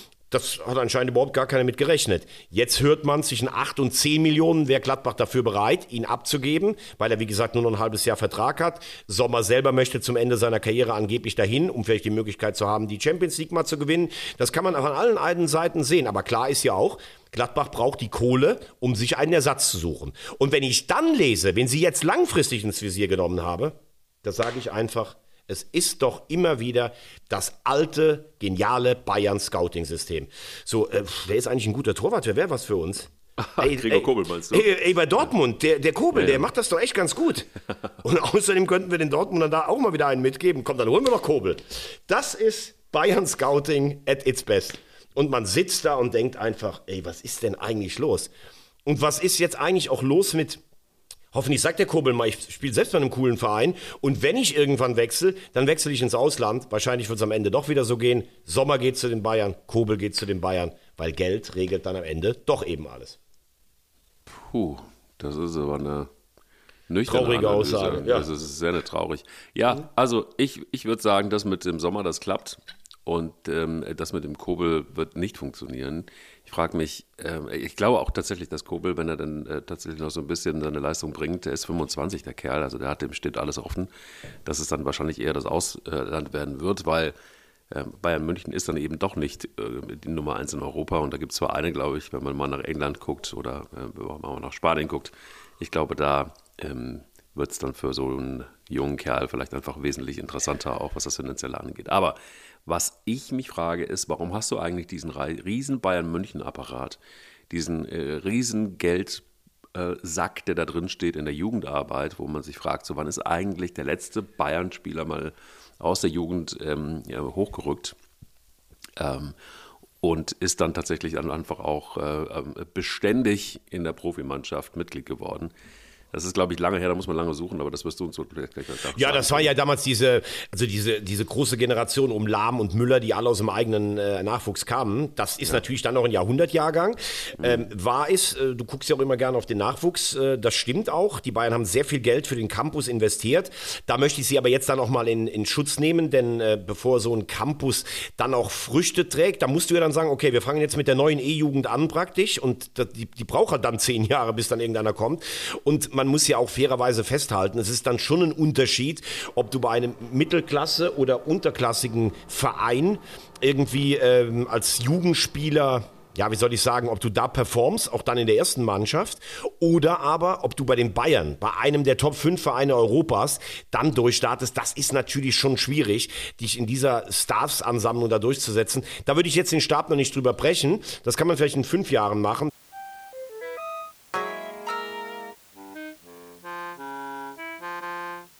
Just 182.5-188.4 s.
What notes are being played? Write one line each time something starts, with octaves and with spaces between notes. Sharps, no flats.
G5
C5
A4
E4 B4
E5 D#6
F#3 G#3 A#3 E4 G#4 E5
A#4 A#5 E6 F6
G2
D#4
F2
F3
C#3
E4
F3
F3